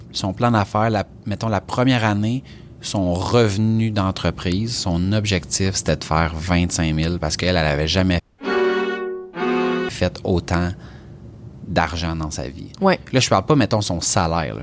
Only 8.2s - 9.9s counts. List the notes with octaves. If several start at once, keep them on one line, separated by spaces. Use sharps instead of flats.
G3 A#3 C#4 F#4
F3 G#3 B3 F#4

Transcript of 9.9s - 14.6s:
fait autant d'argent dans sa vie. Ouais. Là, je parle pas, mettons, son salaire, là.